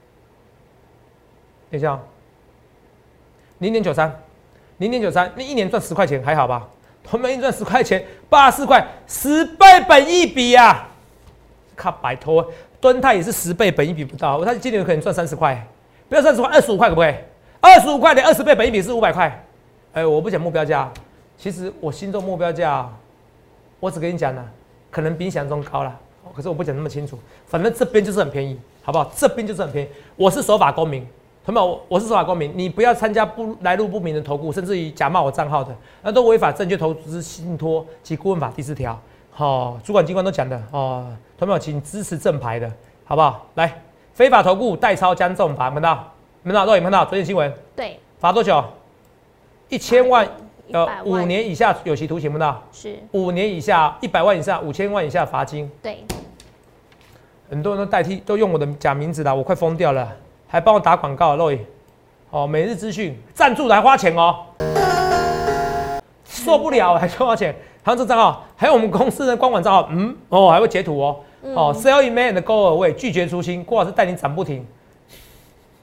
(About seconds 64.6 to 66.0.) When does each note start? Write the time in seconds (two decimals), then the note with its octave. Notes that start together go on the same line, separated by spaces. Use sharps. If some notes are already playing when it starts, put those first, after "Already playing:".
Already playing: D#2 D#3
64.76 C#3 G4
64.82 F#4
64.90 F4
64.97 F#4
65.11 D#2 F4
65.47 C#3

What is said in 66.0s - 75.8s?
受不了， 还花钱。还有这账号，还有我们公司的官网账号，嗯，哦，还会截图哦。哦，sell man 的 go away，拒绝出清，郭老师带你涨不停。